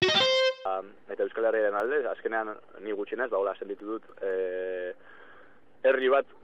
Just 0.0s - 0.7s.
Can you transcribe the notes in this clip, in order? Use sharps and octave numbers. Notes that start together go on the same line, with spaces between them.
F#4
D#5
G4
C5